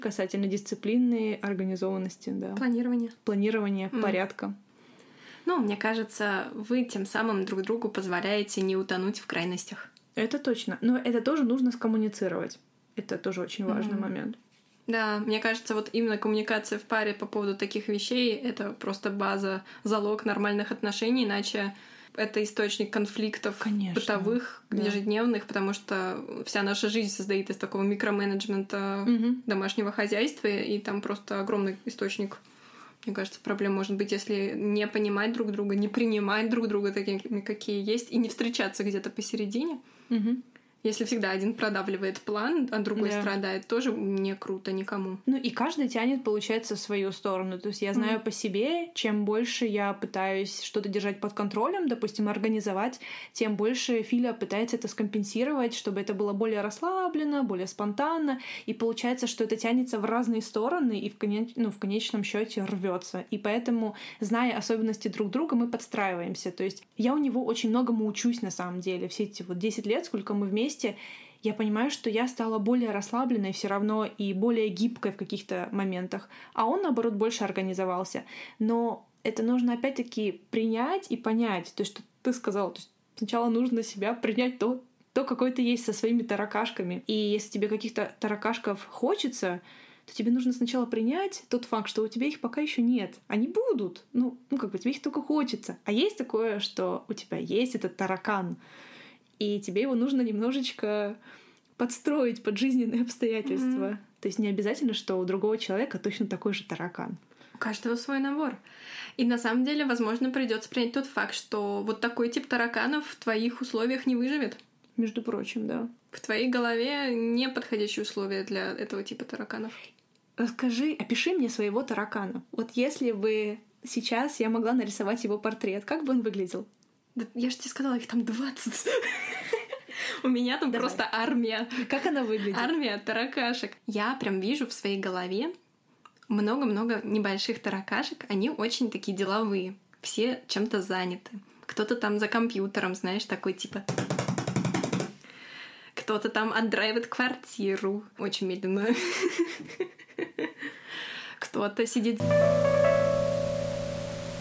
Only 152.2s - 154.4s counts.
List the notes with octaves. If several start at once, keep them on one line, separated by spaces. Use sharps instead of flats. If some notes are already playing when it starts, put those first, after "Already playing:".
Already playing: A2 E3 B3 B4 D5
D5
C#5 E5
C#5
D5
C#5 E5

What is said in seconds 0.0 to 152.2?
касательно дисциплины, организованности, да. Планирования. Планирования, М. порядка. Ну, мне кажется, вы тем самым друг другу позволяете не утонуть в крайностях. Это точно. Но это тоже нужно скоммуницировать. Это тоже очень важный Мгм. момент. Да, мне кажется, вот именно коммуникация в паре по поводу таких вещей— это просто база, залог нормальных отношений, иначе это источник конфликтов Конечно, бытовых, да. ежедневных, потому что вся наша жизнь состоит из такого микроменеджмента Мгм. домашнего хозяйства, и там просто огромный источник, мне кажется, проблем может быть, если не понимать друг друга, не принимать друг друга такими, какие есть, и не встречаться где-то посередине. Мгм. Если всегда один продавливает план, а другой Да. страдает, тоже не круто никому. Ну и каждый тянет, получается, в свою сторону. То есть я знаю по себе, чем больше я пытаюсь что-то держать под контролем, допустим, организовать, тем больше Филя пытается это скомпенсировать, чтобы это было более расслабленно, более спонтанно. И получается, что это тянется в разные стороны и в, коне- ну, в конечном счете рвется. И поэтому, зная особенности друг друга, мы подстраиваемся. То есть я у него очень многому учусь на самом деле. Все эти вот 10 лет, сколько мы вместе, я понимаю, что я стала более расслабленной все равно и более гибкой в каких-то моментах, а он, наоборот, больше организовался. Но это нужно опять-таки принять и понять. То, что ты сказала, то есть сначала нужно себя принять то, то, какой ты есть со своими таракашками. И если тебе каких-то таракашков хочется, то тебе нужно сначала принять тот факт, что у тебя их пока еще нет. Они будут. Ну, ну, как бы тебе их только хочется. А есть такое, что у тебя есть этот таракан, и тебе его нужно немножечко подстроить под жизненные обстоятельства. То есть не обязательно, что у другого человека точно такой же таракан. У каждого свой набор. И на самом деле, возможно, придется принять тот факт, что вот такой тип тараканов в твоих условиях не выживет. Между прочим, да. В твоей голове не подходящие условия для этого типа тараканов. Расскажи, опиши мне своего таракана. Вот если бы сейчас я могла нарисовать его портрет, как бы он выглядел? Да я же тебе сказала, их там 20. У меня там Давай. просто армия. Как она выглядит? Армия таракашек. Я прям вижу в своей голове много-много небольших таракашек. Они очень такие деловые. Все чем-то заняты. Кто-то там за компьютером, знаешь, такой типа... Кто-то там отдраивает квартиру очень медленно. Кто-то сидит